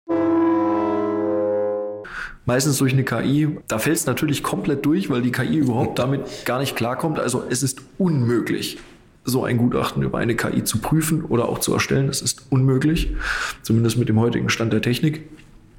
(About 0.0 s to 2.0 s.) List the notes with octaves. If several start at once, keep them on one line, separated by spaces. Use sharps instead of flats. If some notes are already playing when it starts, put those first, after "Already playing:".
G#2 E4